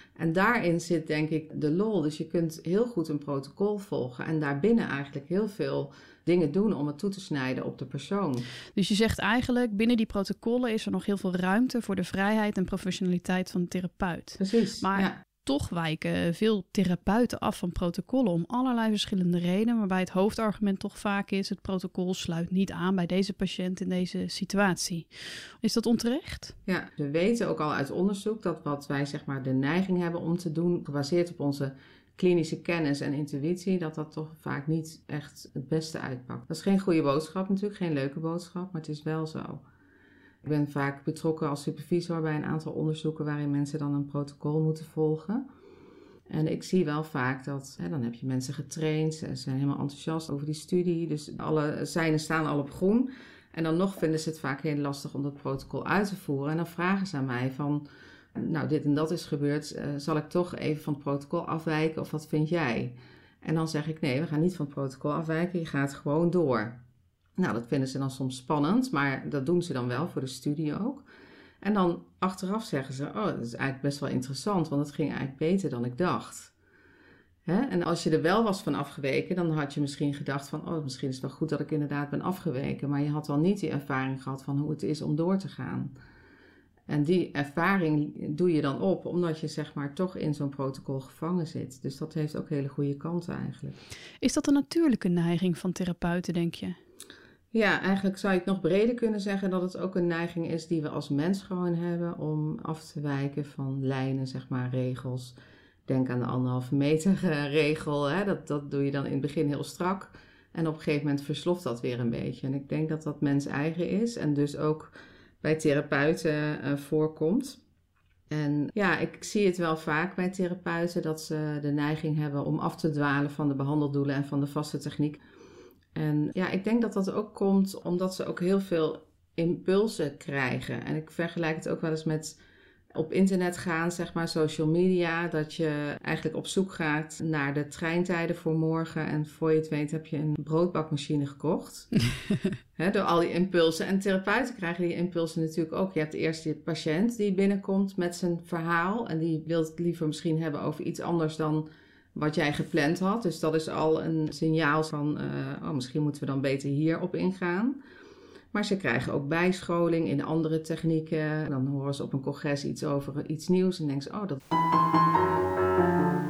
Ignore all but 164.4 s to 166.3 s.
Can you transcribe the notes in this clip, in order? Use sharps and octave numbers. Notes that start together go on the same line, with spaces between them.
E3 B5
E3 C6
E3 C6
F#2 A#5
F#2
F#2
F3
D3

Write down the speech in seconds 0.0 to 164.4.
En daarin zit denk ik de lol. Dus je kunt heel goed een protocol volgen. En daarbinnen eigenlijk heel veel dingen doen om het toe te snijden op de persoon. Dus je zegt eigenlijk, binnen die protocollen is er nog heel veel ruimte voor de vrijheid en professionaliteit van de therapeut. Precies. Maar ja toch wijken veel therapeuten af van protocollen om allerlei verschillende redenen, waarbij het hoofdargument toch vaak is: het protocol sluit niet aan bij deze patiënt in deze situatie. Is dat onterecht? Ja, we weten ook al uit onderzoek dat wat wij zeg maar de neiging hebben om te doen, gebaseerd op onze klinische kennis en intuïtie, dat dat toch vaak niet echt het beste uitpakt. Dat is geen goede boodschap natuurlijk, geen leuke boodschap, maar het is wel zo. Ik ben vaak betrokken als supervisor bij een aantal onderzoeken waarin mensen dan een protocol moeten volgen. En ik zie wel vaak dat, hè, dan heb je mensen getraind, ze zijn helemaal enthousiast over die studie, dus alle zijnen staan al op groen. En dan nog vinden ze het vaak heel lastig om dat protocol uit te voeren. En dan vragen ze aan mij van, nou dit en dat is gebeurd, uh, zal ik toch even van het protocol afwijken of wat vind jij? En dan zeg ik nee, we gaan niet van het protocol afwijken, je gaat gewoon door. Nou, dat vinden ze dan soms spannend, maar dat doen ze dan wel voor de studie ook. En dan achteraf zeggen ze, oh, dat is eigenlijk best wel interessant, want het ging eigenlijk beter dan ik dacht. Hè? En als je er wel was van afgeweken, dan had je misschien gedacht van, oh, misschien is het wel goed dat ik inderdaad ben afgeweken. Maar je had al niet die ervaring gehad van hoe het is om door te gaan. En die ervaring doe je dan op, omdat je zeg maar toch in zo'n protocol gevangen zit. Dus dat heeft ook hele goede kanten eigenlijk. Is dat een natuurlijke neiging van therapeuten, denk je? Ja, eigenlijk zou het nog breder kunnen zeggen dat het ook een neiging is die we als mens gewoon hebben om af te wijken van lijnen, zeg maar, regels. Denk aan de anderhalve meter regel. Hè? Dat, dat doe je dan in het begin heel strak. En op een gegeven moment versloft dat weer een beetje. En ik denk dat dat mens eigen is en dus ook bij therapeuten uh, voorkomt. En ja, ik zie het wel vaak bij therapeuten dat ze de neiging hebben om af te dwalen van de behandeldoelen en van de vaste techniek. En ja, ik denk dat dat ook komt omdat ze ook heel veel impulsen krijgen. En ik vergelijk het ook wel eens met op internet gaan, zeg maar social media, dat je eigenlijk op zoek gaat naar de treintijden voor morgen. En voor je het weet heb je een broodbakmachine gekocht. door al die impulsen. En therapeuten krijgen die impulsen natuurlijk ook. Je hebt eerst je patiënt die binnenkomt met zijn verhaal. En die wil het liever misschien hebben over iets anders dan wat jij gepland had. Dus dat is al een signaal van, uh, oh, misschien moeten we dan beter hierop ingaan. Maar ze krijgen ook bijscholing in andere technieken. Dan horen ze op een congres iets over iets nieuws en denken ze, oh, dat